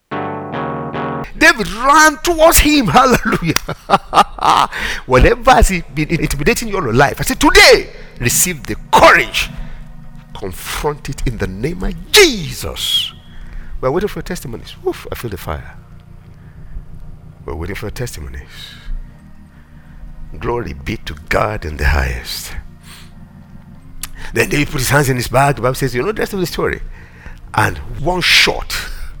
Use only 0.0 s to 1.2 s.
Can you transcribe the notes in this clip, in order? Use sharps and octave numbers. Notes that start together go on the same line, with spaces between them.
G2 D3 F#3 A3
D#2 C#3 F#3
D#2 C#3 F#3